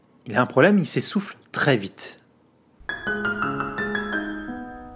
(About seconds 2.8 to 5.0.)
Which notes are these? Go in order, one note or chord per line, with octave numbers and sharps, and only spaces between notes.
G#6
G#3 F#6
F6
C#3 E6
E6
G#3 A6
G#6
D#4 G6
B3